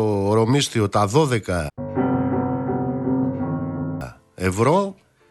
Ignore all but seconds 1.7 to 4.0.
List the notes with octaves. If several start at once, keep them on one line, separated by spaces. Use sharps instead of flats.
G1
F2 C3 G3 B3
G1
F2 C3 G3 B3
G1
F2 C3 G3 B3
G1
F2 C3 G3 B3
G1
F2 D#3
G1
F2 D#3